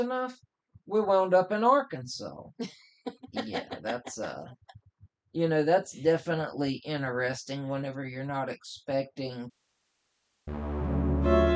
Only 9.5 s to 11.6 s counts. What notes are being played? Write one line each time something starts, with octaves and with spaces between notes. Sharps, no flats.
D2
C#3 F#3
A3 C#4 F4 C#5 E5